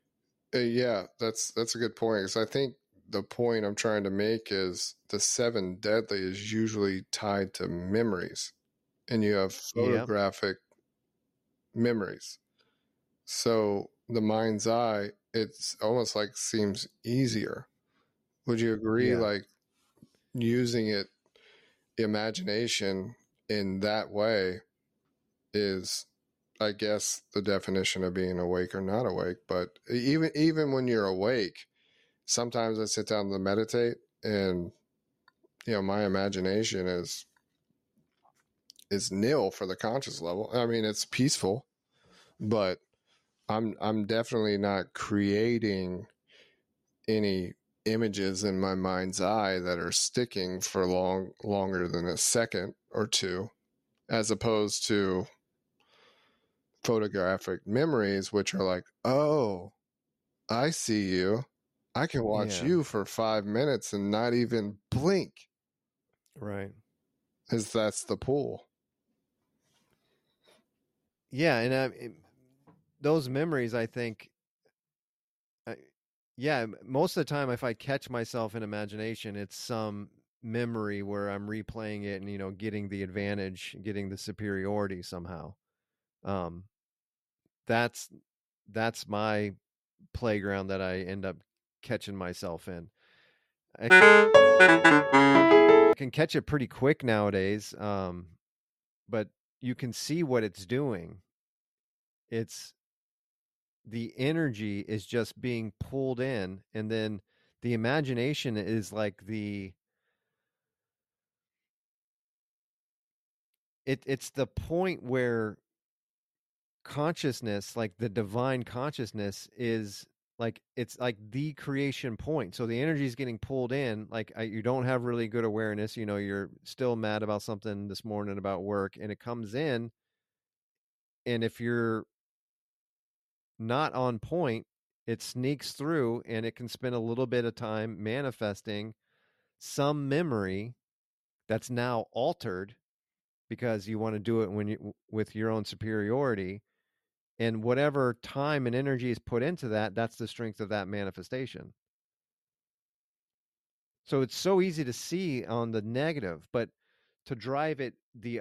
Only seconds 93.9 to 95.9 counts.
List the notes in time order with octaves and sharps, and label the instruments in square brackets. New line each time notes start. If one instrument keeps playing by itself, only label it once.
[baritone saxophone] F#3
[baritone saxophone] G#3 [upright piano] A4
[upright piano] C#5
[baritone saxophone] F#3
E3
E3
D3
C#3
[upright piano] E4
G#4
A4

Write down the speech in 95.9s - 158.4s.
can catch it pretty quick nowadays, um, but you can see what it's doing. It's the energy is just being pulled in, and then the imagination is like the it it's the point where consciousness like the divine consciousness is like it's like the creation point. So the energy is getting pulled in like I, you don't have really good awareness you know you're still mad about something this morning about work and it comes in and if you're not on point it sneaks through and it can spend a little bit of time manifesting some memory that's now altered because you want to do it when you with your own superiority and whatever time and energy is put into that that's the strength of that manifestation so it's so easy to see on the negative but to drive it the